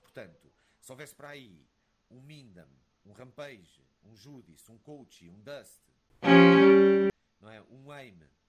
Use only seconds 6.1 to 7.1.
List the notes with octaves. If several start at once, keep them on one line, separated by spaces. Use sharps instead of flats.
F3 C#4 G4
G3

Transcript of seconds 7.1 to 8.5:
não é? um Aim,